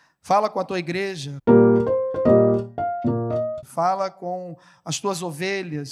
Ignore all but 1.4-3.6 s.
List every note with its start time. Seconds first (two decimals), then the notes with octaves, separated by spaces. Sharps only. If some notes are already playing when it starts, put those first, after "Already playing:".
1.47 A#2 G3 A#3 A#4
1.87 C5
2.14 C5
2.25 A#2 G3 A#3 D#5
2.78 F5
3.04 A#2 A#3
3.30 D#5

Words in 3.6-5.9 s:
fala com as tuas ovelhas,